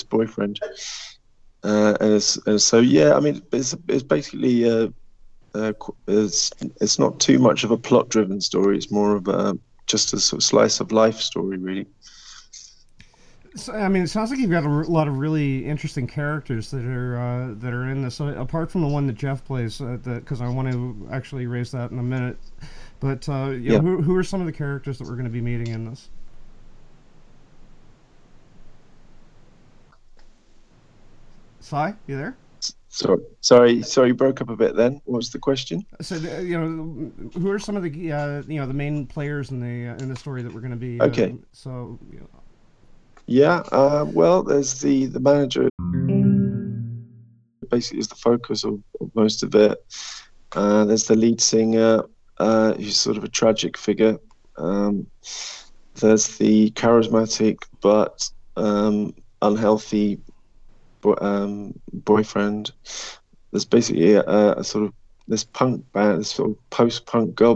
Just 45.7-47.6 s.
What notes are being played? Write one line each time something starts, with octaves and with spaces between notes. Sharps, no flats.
F2
C3
G3
A#2
A#2
A#2